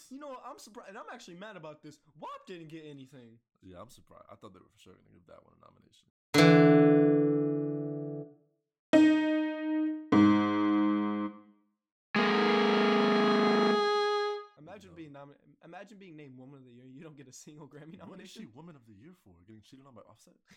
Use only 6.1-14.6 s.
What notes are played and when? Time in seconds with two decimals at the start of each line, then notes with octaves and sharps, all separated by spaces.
6.34 D3 E3
8.93 D#4
10.12 G#2
12.16 G#3 A#3 G#4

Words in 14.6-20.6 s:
Imagine No. being nominated. Imagine being named Woman of the Year. You don't get a single Grammy nomination. What is she nomination. Woman of the Year for? Getting cheated on by Offset?